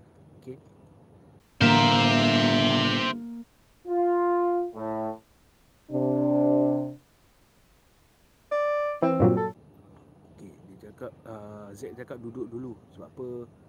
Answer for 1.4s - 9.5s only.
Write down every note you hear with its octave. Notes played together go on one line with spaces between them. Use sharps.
G1 A2 D3 E3 A#3 C5 E5
F4
A2
C3 D4
D5
E3 C4
G2 A#2 F#3
A4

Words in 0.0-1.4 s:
Okey.